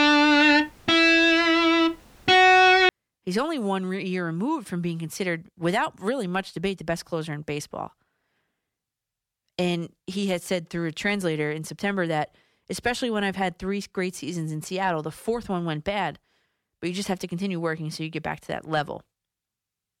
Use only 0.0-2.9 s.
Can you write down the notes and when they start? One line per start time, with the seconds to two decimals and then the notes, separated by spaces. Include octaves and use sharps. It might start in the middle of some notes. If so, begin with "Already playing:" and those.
Already playing: D4
0.88 E4
2.28 F#4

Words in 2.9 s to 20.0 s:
he's only one year removed from being considered, without really much debate, the best closer in baseball. And he had said through a translator in September that, especially when I've had three great seasons in Seattle, the fourth one went bad, but you just have to continue working so you get back to that level.